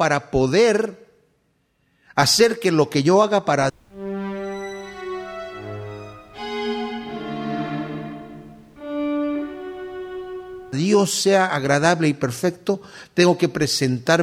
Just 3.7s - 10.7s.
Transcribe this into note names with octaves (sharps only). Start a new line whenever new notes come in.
G3
B6
F#4
E5
G#2
D#6
A#3 G#4 F#5 C6
D3 D#3 A3 F4
D4
F#4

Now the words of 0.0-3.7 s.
para poder hacer que lo que yo haga para